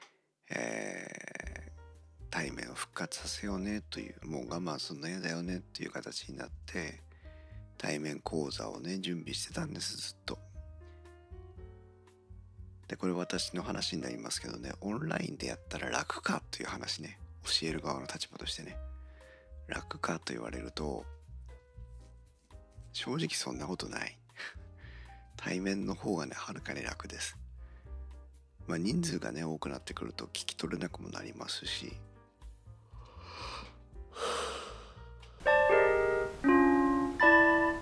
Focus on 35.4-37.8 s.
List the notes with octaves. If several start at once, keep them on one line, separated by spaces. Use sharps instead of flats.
C5 D5 A5
G4 G#4 A#4 D#5
C#4 D4 F4
E4 D5 A5 B5 A6